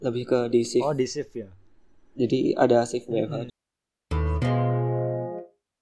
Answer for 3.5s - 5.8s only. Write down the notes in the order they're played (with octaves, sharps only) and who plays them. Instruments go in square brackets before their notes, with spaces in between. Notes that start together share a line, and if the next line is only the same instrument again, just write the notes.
[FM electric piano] D#2 [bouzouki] A2 B3
[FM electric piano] B2 [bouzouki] F3 G#3